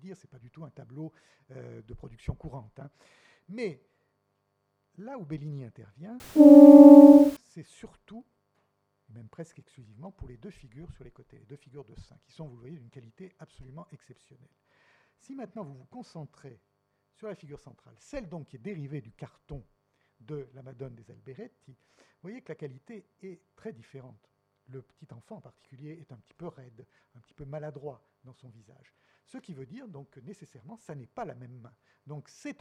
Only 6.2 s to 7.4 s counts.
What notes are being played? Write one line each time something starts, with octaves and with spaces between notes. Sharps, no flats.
C#4 D4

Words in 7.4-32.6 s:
c'est surtout, et même presque exclusivement, pour les deux figures sur les côtés, les deux figures de saint, qui sont, vous le voyez, d'une qualité absolument exceptionnelle. Si maintenant vous vous concentrez sur la figure centrale, celle donc qui est dérivée du carton de la Madone des Alberetti, vous voyez que la qualité est très différente. Le petit enfant en particulier est un petit peu raide, un petit peu maladroit dans son visage. Ce qui veut dire donc que nécessairement, ça n'est pas la même main. Donc c'est